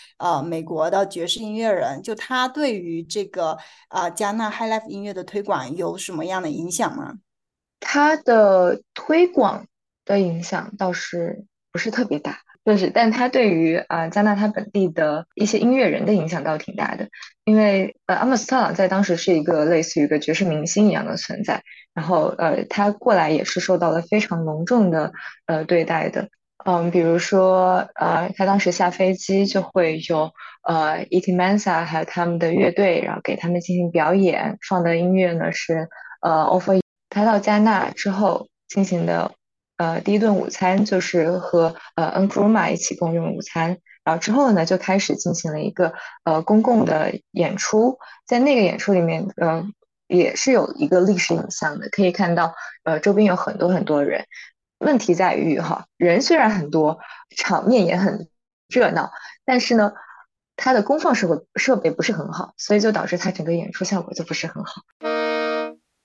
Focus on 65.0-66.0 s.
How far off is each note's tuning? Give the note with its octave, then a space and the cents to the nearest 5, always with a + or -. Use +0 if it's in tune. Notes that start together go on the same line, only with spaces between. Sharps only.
A#3 +0 D#4 +0